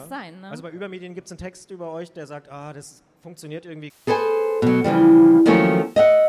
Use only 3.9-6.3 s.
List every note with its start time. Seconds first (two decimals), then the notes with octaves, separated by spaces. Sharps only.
4.07 G#4 A4 B4 C5 G#5
4.62 B2 F#3
4.84 C#3 E3 F3 G3
5.46 D#3 F3 F#3 A3 A#3 C#4
5.96 D#5 E5 F#5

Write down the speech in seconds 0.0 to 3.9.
muss sein. Ne? Also bei Übermedien gibt es einen Text über euch, der sagt, ah, das funktioniert irgendwie